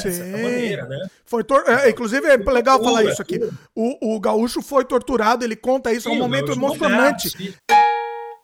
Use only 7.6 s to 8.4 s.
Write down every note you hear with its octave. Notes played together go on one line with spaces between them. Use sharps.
A#4 G#5 A#5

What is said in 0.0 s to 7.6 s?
Sim. De certa maneira, né? Foi tor é, inclusive é legal falar isso aqui. O, o gaúcho foi torturado, ele conta isso, Sim, é um momento emocionante.